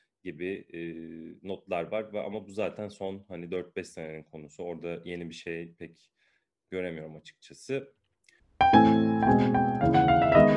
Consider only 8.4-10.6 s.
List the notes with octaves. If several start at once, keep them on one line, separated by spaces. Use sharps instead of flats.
G5
A2 E3 A3 C4 G#5
G5
B2 G#3 C4 G#5
G5
D#2 C#3 E3 F5
F#5
F5
E5
E5
D#3 G#3 B3 D#5